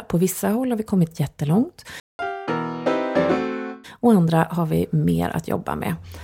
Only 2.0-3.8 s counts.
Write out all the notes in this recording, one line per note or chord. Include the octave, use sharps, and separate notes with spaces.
G4 F5
B2 E3 A#4
C4 D#4 E4 G4 B4
F2 E3 G3 C4 D5
A3 C4 F#4